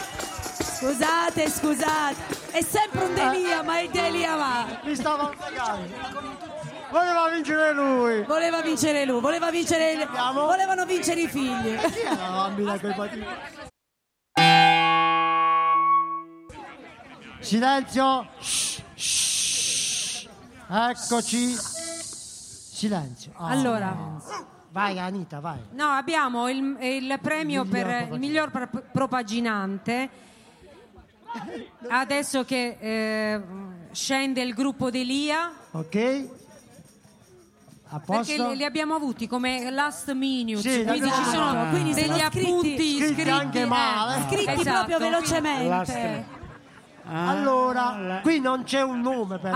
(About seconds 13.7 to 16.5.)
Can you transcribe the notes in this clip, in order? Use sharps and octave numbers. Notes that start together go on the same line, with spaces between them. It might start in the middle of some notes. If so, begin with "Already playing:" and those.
E3 G5
C#6